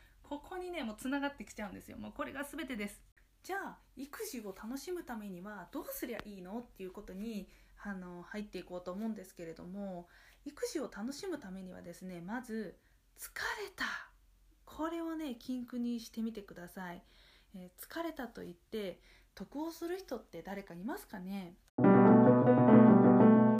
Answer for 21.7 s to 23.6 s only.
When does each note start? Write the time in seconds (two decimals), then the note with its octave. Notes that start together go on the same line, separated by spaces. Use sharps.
21.78 B2
21.84 G3
21.94 B2
22.05 B2 A3
22.26 B2 B3
22.42 B2 B3
22.57 B2
22.68 A3
22.73 B2
22.88 B2 G3
23.04 B2
23.20 B2 A3
23.36 B2